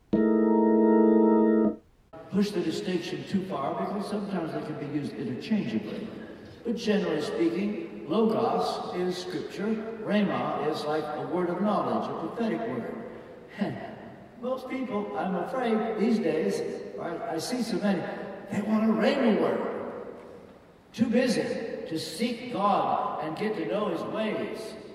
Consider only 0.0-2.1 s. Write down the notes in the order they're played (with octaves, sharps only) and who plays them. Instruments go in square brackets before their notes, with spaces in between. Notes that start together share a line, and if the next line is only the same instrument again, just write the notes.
[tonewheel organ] G#3 A3 D#4 E4 A#4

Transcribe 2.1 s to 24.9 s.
push the distinction too far because sometimes they can be used interchangeably. But generally speaking, logos is scripture, rhema is like a word of knowledge, a prophetic word. Most people, I'm afraid, these days, I, I see so many, they want a rhema word. Too busy to seek God and get to know His ways.